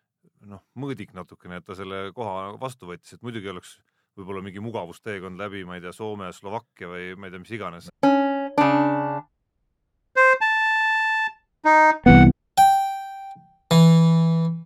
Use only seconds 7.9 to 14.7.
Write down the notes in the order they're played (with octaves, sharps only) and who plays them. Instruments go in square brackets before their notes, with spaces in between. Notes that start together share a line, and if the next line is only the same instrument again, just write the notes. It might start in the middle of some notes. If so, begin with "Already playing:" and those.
[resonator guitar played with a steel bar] C#4
C#3 D4
[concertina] C5
A5
D#4
[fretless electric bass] C2 E3 B3 [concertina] F#5
[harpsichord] G5
E3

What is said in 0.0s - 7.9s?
noh, mõõdik natukene, et ta selle koha vastu võttis, et muidugi oleks võib-olla mingi mugavusteekond läbi, ma ei tea, Soome, Slovakkia või ma ei tea, mis iganes